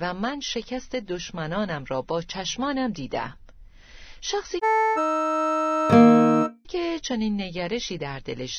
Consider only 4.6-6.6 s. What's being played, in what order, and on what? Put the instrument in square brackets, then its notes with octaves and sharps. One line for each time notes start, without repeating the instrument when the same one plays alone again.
[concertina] A4
D#4 E6
[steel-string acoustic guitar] D#3 A#3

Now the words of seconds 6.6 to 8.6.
که چنین نگرشی در دلش